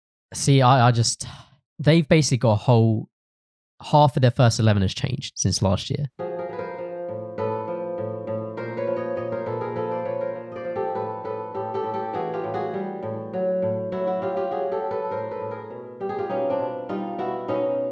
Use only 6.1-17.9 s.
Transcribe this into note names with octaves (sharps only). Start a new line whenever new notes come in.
F3 F#4 G#4
G#4 A#4
F3 B4
A#4 C5
F3
A2
A2 A4 B4
F3
A2
A2
A#2 A#4 C5
B4 C#5
F3
C#5 D#5
A#2 C#5 D#5
A#4 C5
A#2 A4 B4
G#4 A#4
F3 A4 B4
C5 D5
A#2 B4 C#5
A#4 C5
F3
C5 D5 D#5
F3
G4 A4
A2 A4 B4
A2 A4 B4
A2 G4 A4
G4 A4
A2
G4 A4
E3 F#4 G#4
F4 G4
A2
F#4 G#4
G3
A2
F#3
A2
F#3 E4 F#4
E4 F#4
F#3 F4 G4
F4 G4
F#3 F#4 G#4
G4 A4
F#3
A4 B4
A2 A#4 C5
A4 B4
A2
G#4 A#4
B2
G3 G4
G#4
F4 G4
B2 C#4 D#4
C4 D4
B2
G3 D#4 F4
B2 E4 F#4
B2 C#4 D#4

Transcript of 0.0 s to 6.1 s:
See, I, I just they've basically got a whole half of their first eleven has changed since last year.